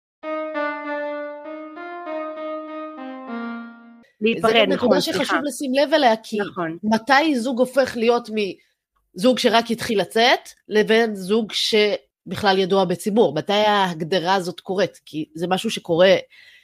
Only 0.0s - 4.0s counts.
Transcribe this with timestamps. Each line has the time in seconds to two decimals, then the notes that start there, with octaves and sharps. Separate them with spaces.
0.23 D#4
0.55 D4
0.85 D4
1.45 D#4
1.76 F4
2.06 D#4
2.36 D#4
2.68 D#4
2.98 C4
3.28 A#3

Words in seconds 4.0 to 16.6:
להיפרד, נכון, סליחה. זה נקודה שחשוב לשים לב אליה, כי נכון. מתי זוג הופך להיות מזוג שרק התחיל לצאת, לבין זוג שבכלל ידוע בציבור? מתי ההגדרה הזאת קורית? כי זה משהו שקורה